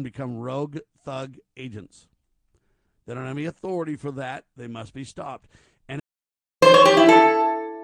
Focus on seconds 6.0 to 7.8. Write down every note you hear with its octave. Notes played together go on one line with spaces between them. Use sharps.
C5
C#5
G4
E4
A4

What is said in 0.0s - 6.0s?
become rogue thug agents. They don't have any authority for that. They must be stopped. And